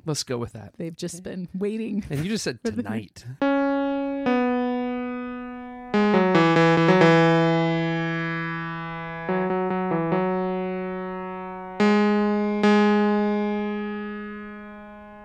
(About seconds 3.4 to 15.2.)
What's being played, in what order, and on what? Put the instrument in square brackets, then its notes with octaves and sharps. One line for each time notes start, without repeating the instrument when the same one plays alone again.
[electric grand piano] C#4
B3
G#3
F#3
E3
E3
E3
F#3
E3
F#3
F#3
F#3
E3
F#3
G#3
G#3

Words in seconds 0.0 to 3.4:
let's go with that. They've just been waiting. And you just said For the- tonight.